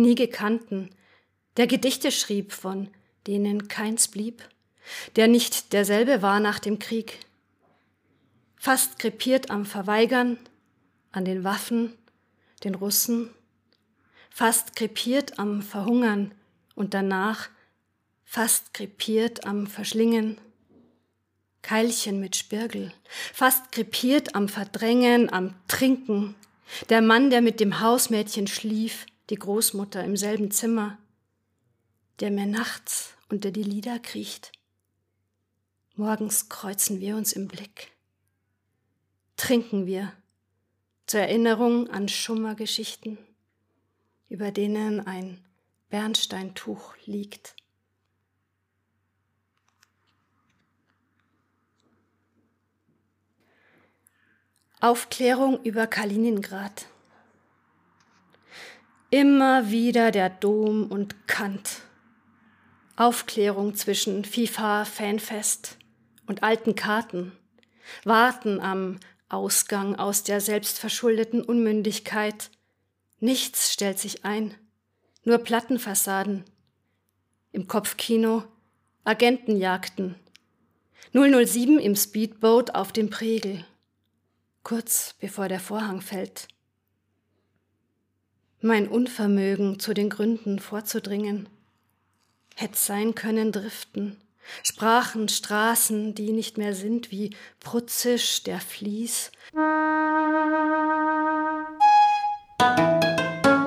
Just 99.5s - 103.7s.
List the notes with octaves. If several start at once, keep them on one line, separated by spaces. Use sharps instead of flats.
D#4
G#5
B3
E3
G#5
C5
C#4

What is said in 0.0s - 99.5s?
nie gekannten, der Gedichte schrieb, von denen keins blieb, der nicht derselbe war nach dem Krieg fast krepiert am Verweigern, an den Waffen, den Russen, fast krepiert am Verhungern und danach fast krepiert am Verschlingen. Keilchen mit Spirgel, fast krepiert am Verdrängen, am Trinken. Der Mann, der mit dem Hausmädchen schlief, die Großmutter im selben Zimmer, der mir nachts unter die Lieder kriecht. Morgens kreuzen wir uns im Blick trinken wir zur Erinnerung an Schummergeschichten, über denen ein Bernsteintuch liegt. Aufklärung über Kaliningrad. Immer wieder der Dom und Kant. Aufklärung zwischen FIFA, Fanfest und alten Karten. Warten am Ausgang aus der selbstverschuldeten Unmündigkeit. Nichts stellt sich ein, nur Plattenfassaden. Im Kopfkino Agentenjagden. 007 im Speedboat auf dem Pregel. Kurz bevor der Vorhang fällt. Mein Unvermögen zu den Gründen vorzudringen. Hätt sein können driften, Sprachen, Straßen, die nicht mehr sind, wie Prutzisch, der Vlies